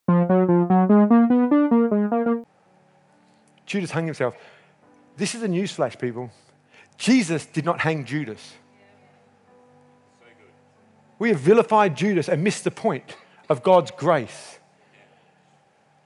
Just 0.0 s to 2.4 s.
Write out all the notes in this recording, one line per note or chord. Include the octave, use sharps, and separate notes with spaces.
F3
F#3
F3
F#3
G#3
A#3
B3
D4
A#3
G#3
A#3
A#3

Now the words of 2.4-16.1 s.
Judas hung himself. This is a newsflash, people. Jesus did not hang Judas. We have vilified Judas and missed the point of God's grace.